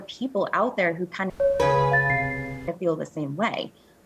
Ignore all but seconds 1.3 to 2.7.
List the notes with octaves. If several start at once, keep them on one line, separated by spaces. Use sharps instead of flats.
C#5
C#2 C#3 G#4 B4
F5 A6
C3 C7